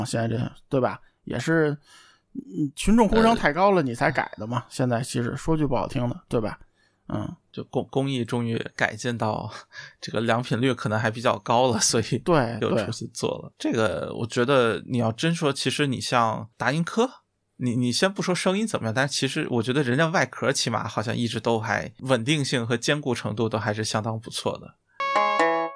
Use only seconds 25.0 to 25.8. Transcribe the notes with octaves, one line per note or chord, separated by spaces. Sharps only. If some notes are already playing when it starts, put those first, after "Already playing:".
Already playing: C#5
G#3
E3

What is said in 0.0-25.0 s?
现在这对吧？也是。嗯，群众呼声太高了，你才改的嘛。现在其实说句不好听的，对吧？嗯，就工工艺终于改进到这个良品率可能还比较高了，所以对又出去做了这个。我觉得你要真说，其实你像达音科，你你先不说声音怎么样，但是其实我觉得人家外壳起码好像一直都还稳定性和坚固程度都还是相当不错的。